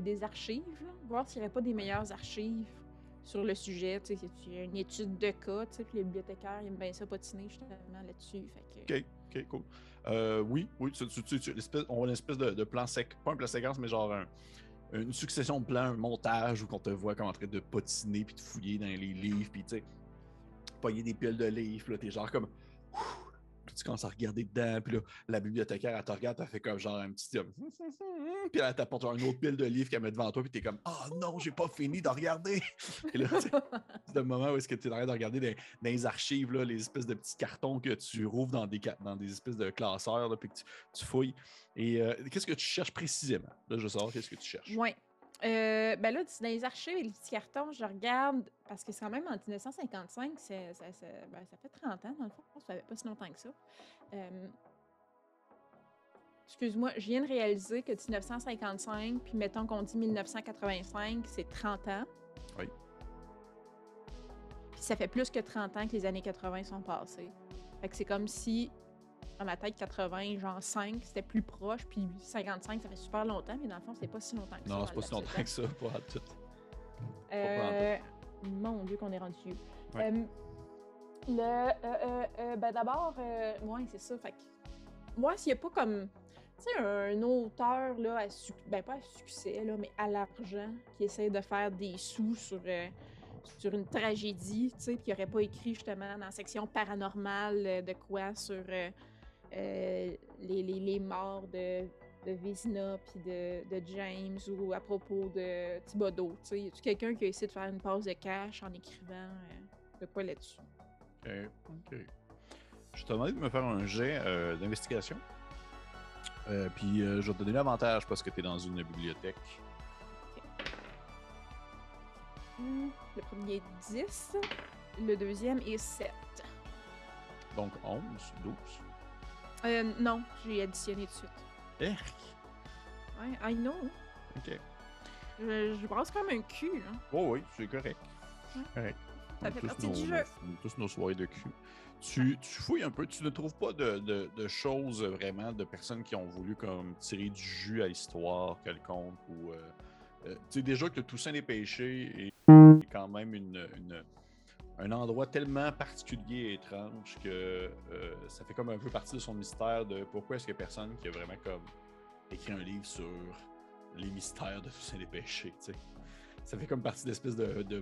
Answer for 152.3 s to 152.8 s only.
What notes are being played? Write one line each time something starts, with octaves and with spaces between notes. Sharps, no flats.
D#3